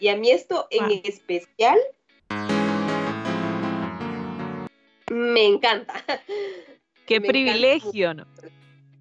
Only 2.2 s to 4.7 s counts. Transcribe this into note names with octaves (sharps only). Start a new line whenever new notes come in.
G#2
E3 G#3 C#4
G#2
E3 G#3 C#4
A2
F3 G#3 C4 E4
A2
F3 G#3 C4 E4
F#2
D3 F#3 A#3
F#2
D3 F#3 A#3